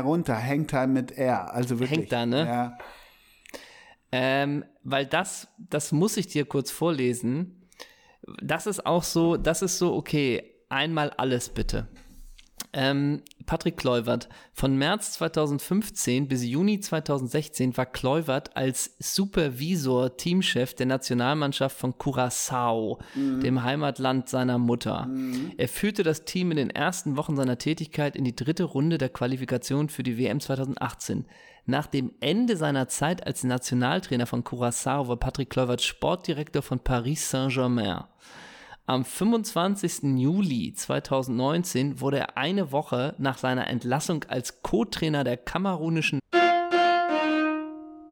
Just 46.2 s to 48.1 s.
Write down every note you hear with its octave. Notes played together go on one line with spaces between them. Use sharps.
F4
F4
D#4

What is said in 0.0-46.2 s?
runter. Hangtime mit R. Also wirklich. Hängt da, ne? Ja. Ähm, weil das, das muss ich dir kurz vorlesen. Das ist auch so, das ist so, okay, einmal alles bitte. Ähm, Patrick Kluivert. Von März 2015 bis Juni 2016 war Kluivert als Supervisor Teamchef der Nationalmannschaft von Curaçao, dem Heimatland seiner Mutter. Er führte das Team in den ersten Wochen seiner Tätigkeit in die dritte Runde der Qualifikation für die WM 2018. Nach dem Ende seiner Zeit als Nationaltrainer von Curaçao war Patrick Kluivert Sportdirektor von Paris Saint-Germain. Am 25. Juli 2019 wurde er eine Woche nach seiner Entlassung als Co-Trainer der kamerunischen